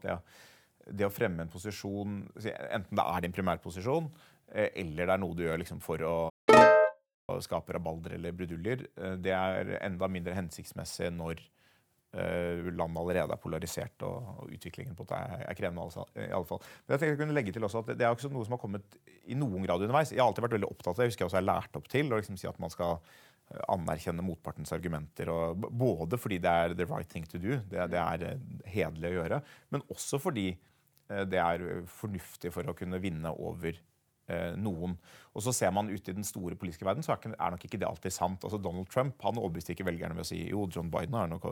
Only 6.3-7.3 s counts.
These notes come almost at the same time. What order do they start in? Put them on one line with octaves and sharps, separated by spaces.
A4 D#5 A5 C5